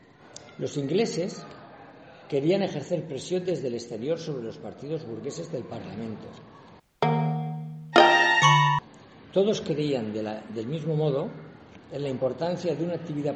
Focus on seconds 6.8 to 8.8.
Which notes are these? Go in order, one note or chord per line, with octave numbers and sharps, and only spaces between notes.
D#3 A#3 F#5
F4 D#5 G5 A5 A#5 A#6
D3 B5 C#6 C#7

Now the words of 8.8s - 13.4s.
Todos creían del mismo modo en la importancia de una actividad